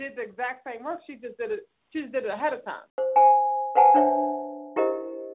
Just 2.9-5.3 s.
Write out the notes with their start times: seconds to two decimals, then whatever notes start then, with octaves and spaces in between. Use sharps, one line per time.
2.98 C5
3.16 C5 G#5
3.75 B4 C5 F#5 G#5 A5
3.94 D4 C5 C#5 E5
4.76 E4 G4 A#4 C5 D#5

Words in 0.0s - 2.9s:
did the exact same work. She just did it. She just did it ahead of time.